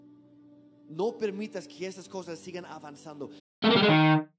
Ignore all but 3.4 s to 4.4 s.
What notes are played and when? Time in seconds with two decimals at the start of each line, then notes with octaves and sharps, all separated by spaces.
3.64 A3
3.70 A#3
3.76 G3
3.82 G#3
3.88 D#3